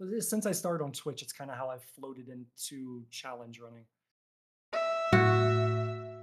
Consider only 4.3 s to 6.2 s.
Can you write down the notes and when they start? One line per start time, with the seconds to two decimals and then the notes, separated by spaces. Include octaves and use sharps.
4.73 E5
5.13 A2 F#4